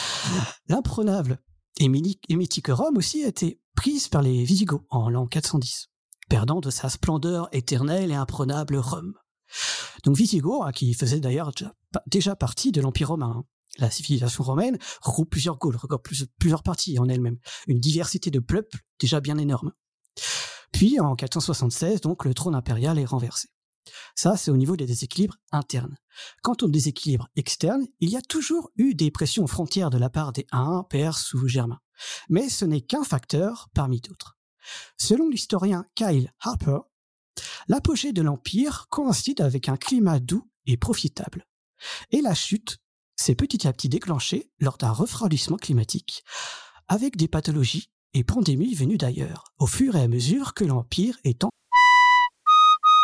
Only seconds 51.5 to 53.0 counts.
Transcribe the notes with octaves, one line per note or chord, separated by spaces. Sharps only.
B5
D#6
D#6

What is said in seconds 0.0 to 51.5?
L'imprenable et, mythique Rome aussi a été prise par les Visigoths en l'an 410, perdant de sa splendeur éternelle et imprenable Rome. Donc Visigoths, hein, qui faisait d'ailleurs déjà, partie de l'Empire romain. Hein. La civilisation romaine regroupe plusieurs Gaules, regroupe plusieurs parties en elle-même, une diversité de peuples déjà bien énorme. Puis en 476, donc le trône impérial est renversé. Ça, c'est au niveau des déséquilibres internes. Quant aux déséquilibres externes, il y a toujours eu des pressions frontières de la part des Huns, Perses ou Germains. Mais ce n'est qu'un facteur parmi d'autres. Selon l'historien Kyle Harper, l'apogée de l'Empire coïncide avec un climat doux et profitable. Et la chute s'est petit à petit déclenchée lors d'un refroidissement climatique, avec des pathologies et pandémies venues d'ailleurs, au fur et à mesure que l'Empire étend